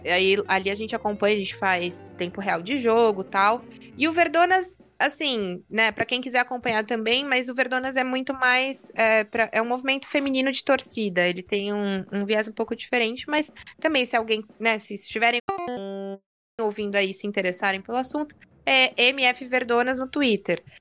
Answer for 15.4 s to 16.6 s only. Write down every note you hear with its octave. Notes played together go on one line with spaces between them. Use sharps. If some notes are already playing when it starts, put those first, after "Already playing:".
G4
F4
B3
G3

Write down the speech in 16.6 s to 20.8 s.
ouvindo aí se interessarem pelo assunto, é MF Verdonas no Twitter.